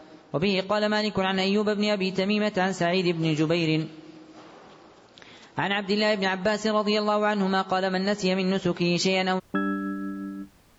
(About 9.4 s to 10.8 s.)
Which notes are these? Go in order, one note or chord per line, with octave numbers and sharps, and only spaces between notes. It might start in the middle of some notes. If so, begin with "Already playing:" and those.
G3 D4 E6 G#6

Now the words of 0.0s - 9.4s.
وبه قال مالك عن أيوب بن أبي تميمة عن سعيد بن جبير. عن عبد الله بن عباس رضي الله عنهما قال من نسي من نسكه شيئا أو